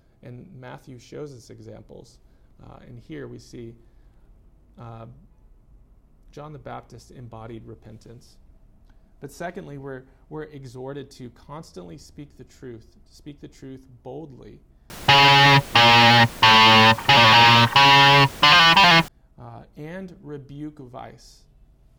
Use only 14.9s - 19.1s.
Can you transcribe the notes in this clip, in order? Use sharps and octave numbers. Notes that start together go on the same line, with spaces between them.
C#3
A#2
A2
C#3
A#2
A2
A#2
C#3
D3
F3
E3
G3
F3
E3